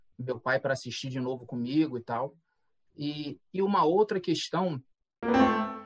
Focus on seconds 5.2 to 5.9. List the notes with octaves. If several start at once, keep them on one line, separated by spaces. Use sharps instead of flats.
A#3
B3
C4
A3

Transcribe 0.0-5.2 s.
meu pai para assistir de novo comigo e tal. E, e uma outra questão